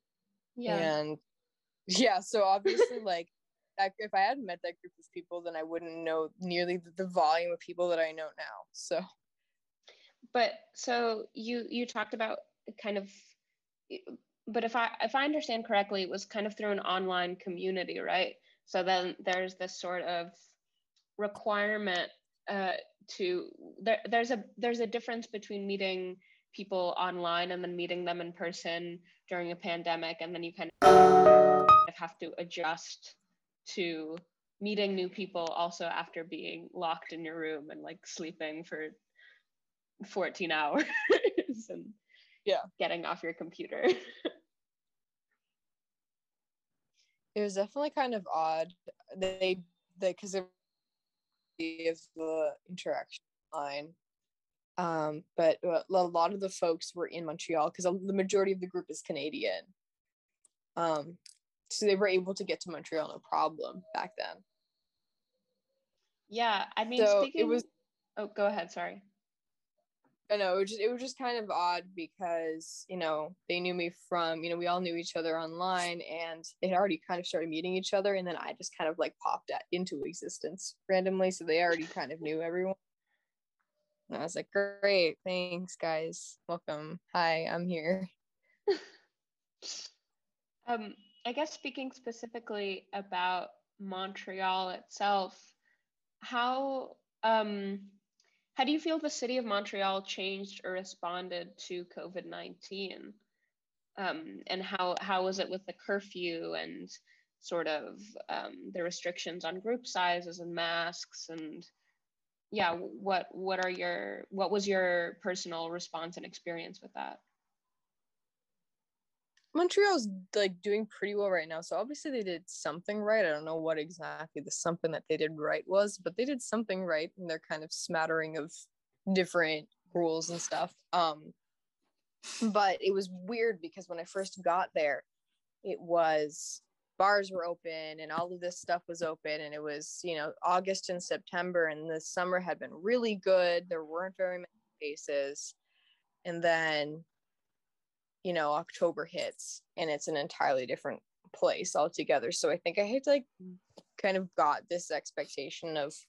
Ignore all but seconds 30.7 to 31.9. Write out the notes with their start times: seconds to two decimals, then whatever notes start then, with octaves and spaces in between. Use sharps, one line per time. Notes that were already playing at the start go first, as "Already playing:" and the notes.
30.82 G2 D3 F#3
31.26 D#5
31.69 D#6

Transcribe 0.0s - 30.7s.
yeah. And yeah, so obviously like that, if I hadn't met that group of people, then I wouldn't know nearly the, the volume of people that I know now. So but so you you talked about kind of but if I if I understand correctly, it was kind of through an online community, right? So then there's this sort of requirement uh, to there, there's a there's a difference between meeting people online and then meeting them in person during a pandemic and then you kind